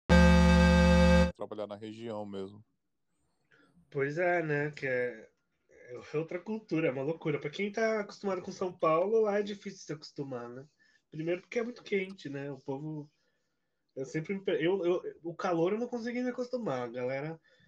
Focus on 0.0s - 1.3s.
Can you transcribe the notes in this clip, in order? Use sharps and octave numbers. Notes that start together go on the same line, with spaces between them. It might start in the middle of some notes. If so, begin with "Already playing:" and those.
D2 F3 C5